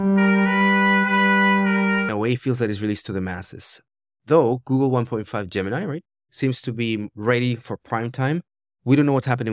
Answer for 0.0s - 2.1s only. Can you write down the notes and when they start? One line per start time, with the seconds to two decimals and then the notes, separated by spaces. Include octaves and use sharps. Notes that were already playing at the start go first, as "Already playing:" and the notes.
Already playing: G3
0.17 A#4
0.46 G3 B4
1.05 G3 B4
1.64 A#4